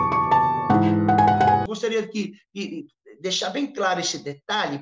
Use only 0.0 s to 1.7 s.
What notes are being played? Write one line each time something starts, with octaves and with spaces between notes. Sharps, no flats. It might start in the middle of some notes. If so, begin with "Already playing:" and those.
Already playing: E2 B2 F#3 A5 C#6 D6
C#6
A5
G#2 E3 F#5
F#5
G#5
F#5
F#5
G#5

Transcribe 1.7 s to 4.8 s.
gostaria de, de deixar bem claro esse detalhe,